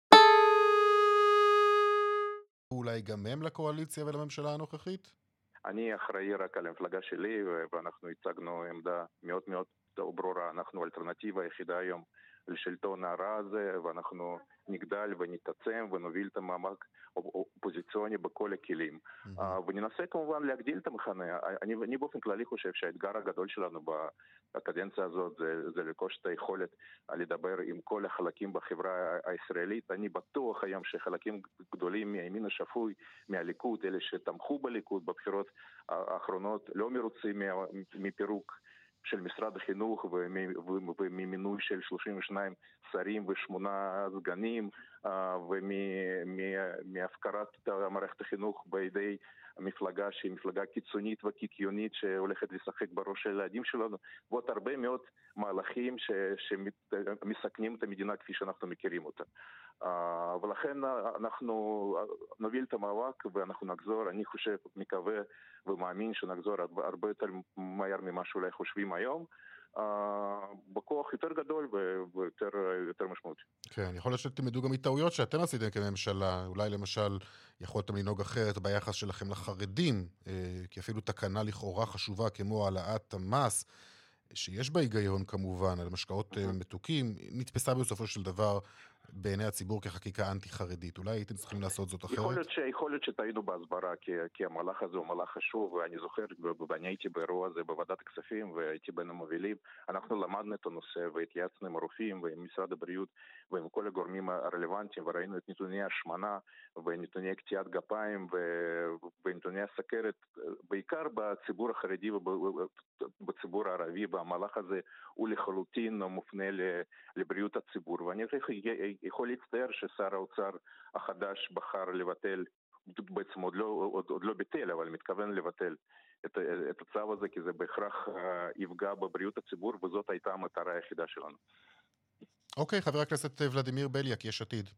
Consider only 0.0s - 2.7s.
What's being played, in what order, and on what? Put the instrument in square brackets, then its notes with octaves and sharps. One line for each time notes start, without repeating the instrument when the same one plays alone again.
[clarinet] G#4 [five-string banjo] A4